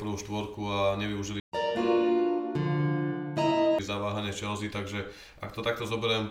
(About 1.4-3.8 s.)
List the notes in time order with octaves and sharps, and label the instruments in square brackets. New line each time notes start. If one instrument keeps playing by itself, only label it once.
[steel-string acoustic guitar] A#4 D5 A#5
A#3 D4 F4 F#4 B4
D3 F3
F#2 E4 D#5 A#5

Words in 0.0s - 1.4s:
prvú štvorku a nevyužili